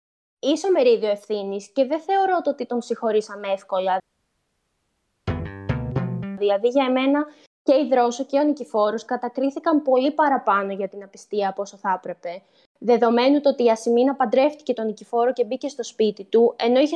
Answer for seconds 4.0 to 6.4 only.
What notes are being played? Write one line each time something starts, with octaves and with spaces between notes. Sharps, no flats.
G1 E2 E3 B3
G2
C#2 B2 D3 A#3
B2 F3 F#3 A3
G3